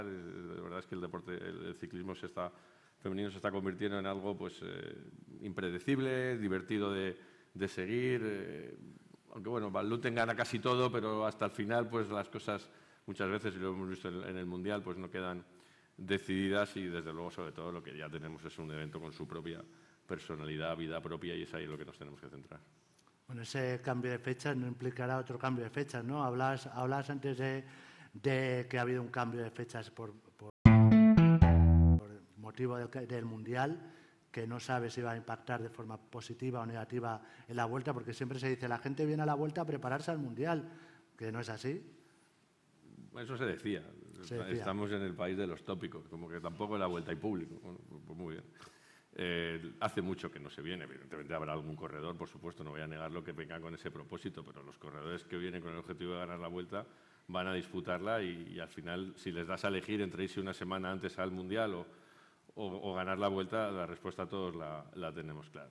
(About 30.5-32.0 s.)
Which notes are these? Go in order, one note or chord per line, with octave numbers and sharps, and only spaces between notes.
A2
A3
E3
E2